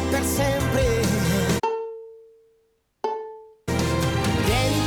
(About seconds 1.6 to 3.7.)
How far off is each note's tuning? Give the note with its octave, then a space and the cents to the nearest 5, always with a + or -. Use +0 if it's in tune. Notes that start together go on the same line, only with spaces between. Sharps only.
A4 +40
A4 -5